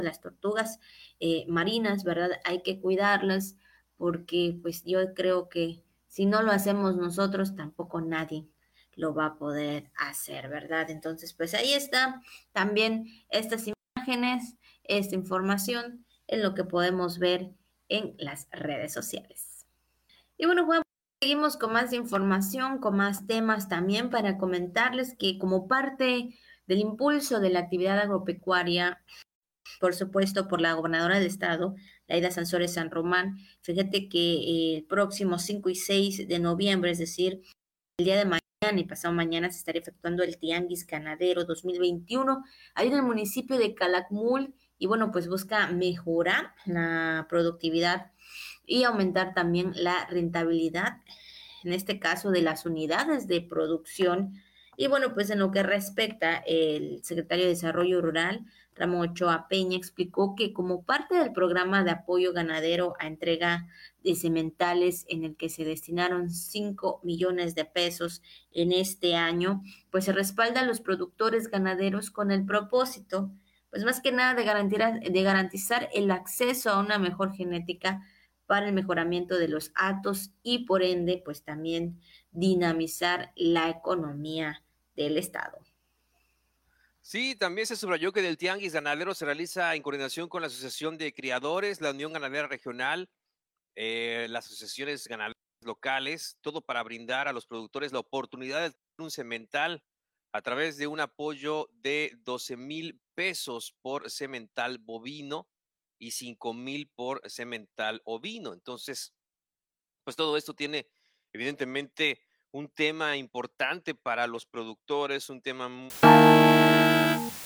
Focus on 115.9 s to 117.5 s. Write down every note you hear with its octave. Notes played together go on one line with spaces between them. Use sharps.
D#3 A#3 E4 G#5 A5